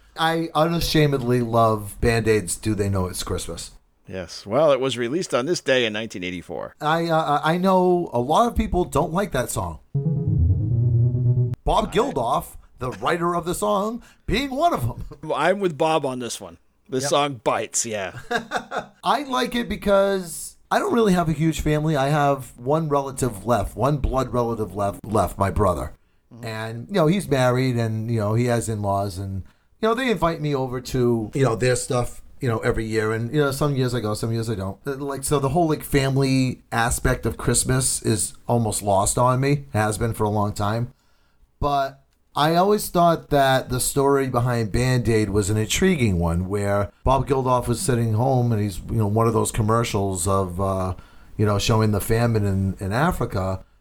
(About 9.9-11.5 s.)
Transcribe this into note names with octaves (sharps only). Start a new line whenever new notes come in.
C#3
E3
C#3
G#2
E2
F#2
G#2
A#2
B2
A#2
B2
B2
B2
B2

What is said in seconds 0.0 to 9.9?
I unashamedly love Band Aids. Do they know it's Christmas? Yes. Well, it was released on this day in 1984. I uh, I know a lot of people don't like that song.